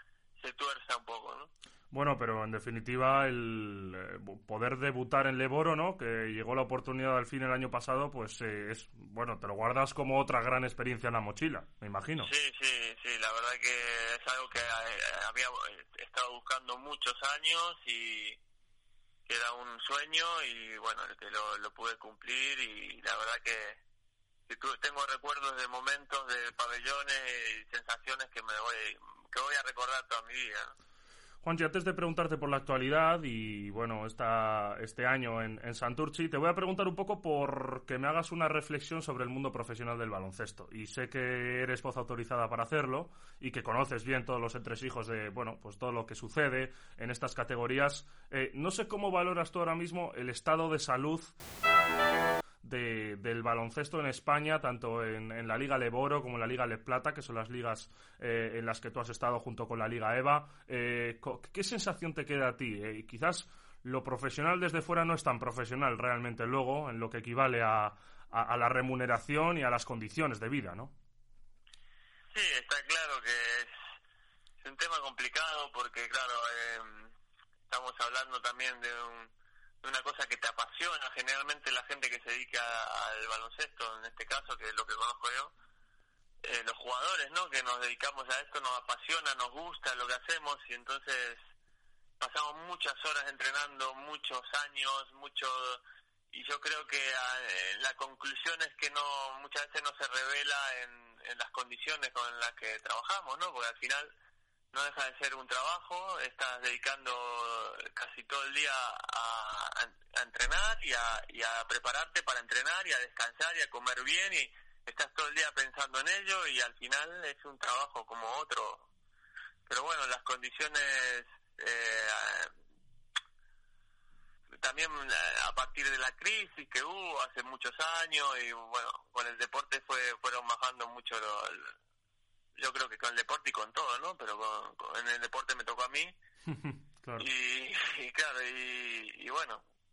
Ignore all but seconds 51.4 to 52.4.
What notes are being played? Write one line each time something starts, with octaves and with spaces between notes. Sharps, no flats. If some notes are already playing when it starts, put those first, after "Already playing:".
E2 E5
E2
D5
E3